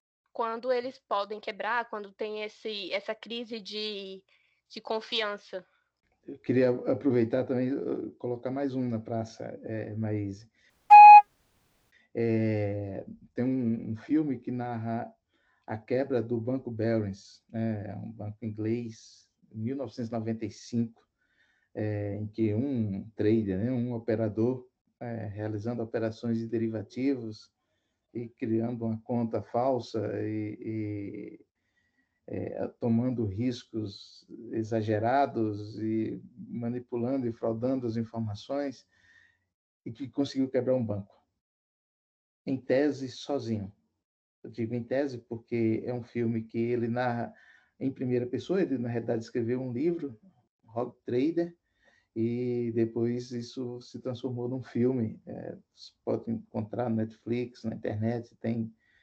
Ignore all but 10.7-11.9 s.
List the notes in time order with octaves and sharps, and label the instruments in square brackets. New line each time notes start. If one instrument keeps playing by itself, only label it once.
[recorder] G#5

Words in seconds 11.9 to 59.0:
É, tem um, um, filme que narra a quebra do Banco Barings, né, um banco inglês, em 1995, é, em que um trader, né, um operador, é, realizando operações de derivativos e criando uma conta falsa e, e é, tomando riscos exagerados e manipulando e fraudando as informações e que conseguiu quebrar um banco. Em tese, sozinho. Eu digo em tese porque é um filme que ele narra em primeira pessoa, ele na realidade escreveu um livro, Rogue Trader, e depois isso se transformou num filme. É, você pode encontrar no Netflix, na internet, tem